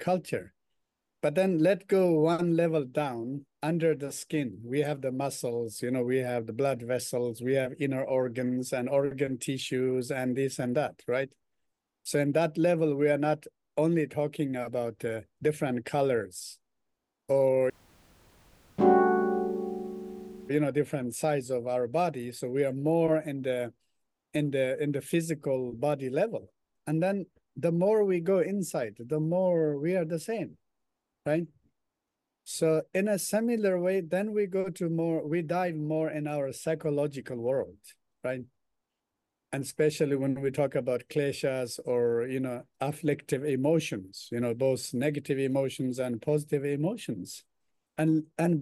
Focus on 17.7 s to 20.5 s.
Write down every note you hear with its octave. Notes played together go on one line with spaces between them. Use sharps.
G3 A3 C#4 D4 F#4 G4